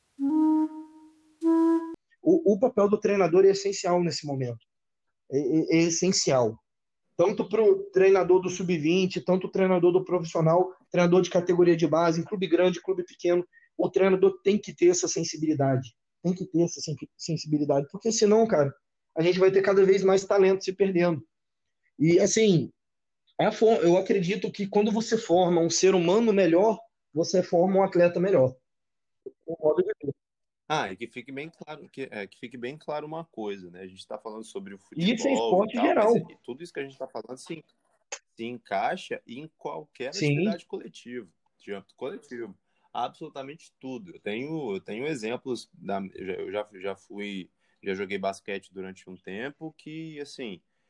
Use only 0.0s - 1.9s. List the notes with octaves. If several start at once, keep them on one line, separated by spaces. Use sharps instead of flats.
C#4
D#4
E4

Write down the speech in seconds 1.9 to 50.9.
o, o papel do treinador é essencial nesse momento. É, é, é essencial. Tanto para o treinador do sub-20, tanto o treinador do profissional, treinador de categoria de base, em clube grande, clube pequeno, o treinador tem que ter essa sensibilidade. Tem que ter essa sensibilidade, porque senão, cara, a gente vai ter cada vez mais talento se perdendo. E, assim, eu acredito que quando você forma um ser humano melhor, você forma um atleta melhor. Ah, e que fique bem claro que, é, que fique bem claro uma coisa, né? A gente está falando sobre o futebol. Isso é esporte tal, geral. Mas, tudo isso que a gente está falando se, se encaixa em qualquer Sim. atividade coletiva, de âmbito coletivo. Absolutamente tudo. Eu tenho, eu tenho exemplos, da, eu já, já fui, já joguei basquete durante um tempo que, assim,